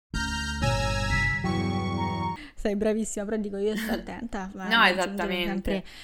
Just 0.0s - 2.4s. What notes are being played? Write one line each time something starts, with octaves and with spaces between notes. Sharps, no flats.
D2 C#4 A#5 F6 G6
G1 A#2 C#5 G#5 A#5 E6
G2 C3 B6
E2 F#3 G5 C#6
A#5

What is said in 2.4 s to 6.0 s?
sei, bravissima, però dico io sto attenta. no, esattamente. sempre